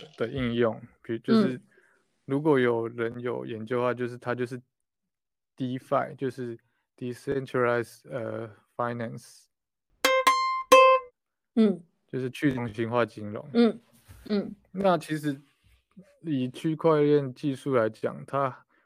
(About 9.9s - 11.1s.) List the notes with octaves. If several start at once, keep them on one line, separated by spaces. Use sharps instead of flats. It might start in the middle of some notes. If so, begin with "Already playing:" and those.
C5
C6
C5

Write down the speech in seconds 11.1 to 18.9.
嗯，就是去中心化金融。嗯嗯，那其实以区块链技术来讲，它，